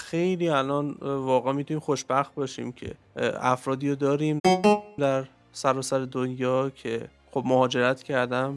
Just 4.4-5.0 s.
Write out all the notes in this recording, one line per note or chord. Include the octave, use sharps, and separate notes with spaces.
F#3
G#3